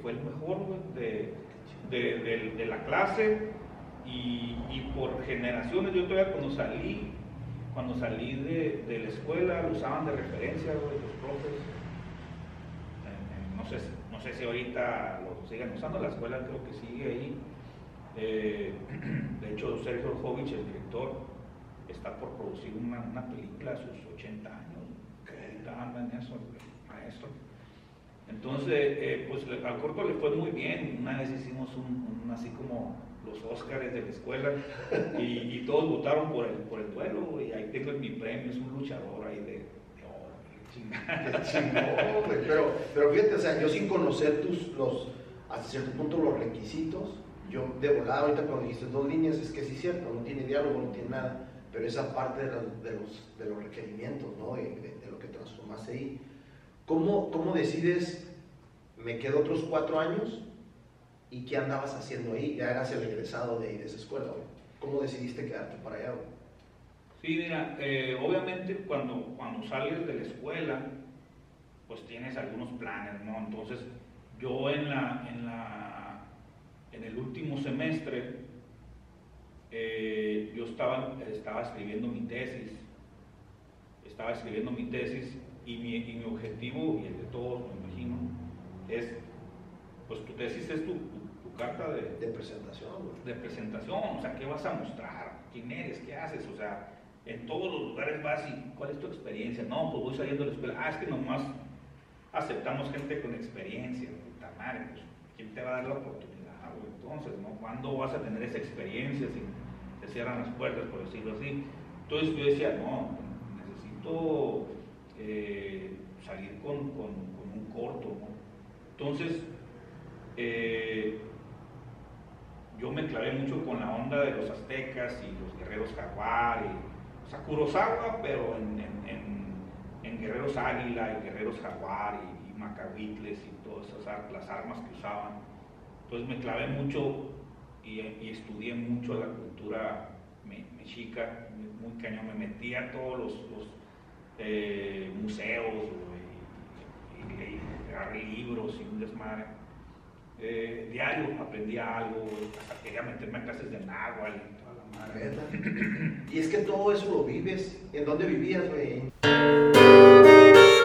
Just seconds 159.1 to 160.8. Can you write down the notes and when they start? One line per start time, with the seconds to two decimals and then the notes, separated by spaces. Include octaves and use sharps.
159.23 B2 D3 A#3
159.74 G#2 C3 B3 G4 D5 C6
160.23 D#4
160.54 A4 A#4 C#5